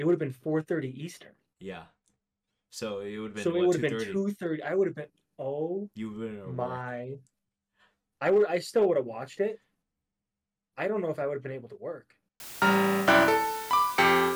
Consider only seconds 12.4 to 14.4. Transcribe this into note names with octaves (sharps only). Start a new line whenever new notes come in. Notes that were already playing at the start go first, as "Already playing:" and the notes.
A1 G3 A#5 F6
C2 F#2 E4 D5 G5 F#6
A4
B5 D6
F2 G4 C#7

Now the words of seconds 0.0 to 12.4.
It would have been four thirty Eastern. Yeah. So it would have been So it what, would have been 2:30? I would have been. Oh You would have been my. I would. I still would have watched it. I don't know if I would have been able to work.